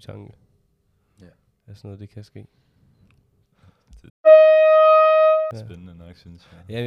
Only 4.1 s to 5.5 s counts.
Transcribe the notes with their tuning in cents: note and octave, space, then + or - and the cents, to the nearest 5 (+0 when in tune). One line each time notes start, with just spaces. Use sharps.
D#5 +15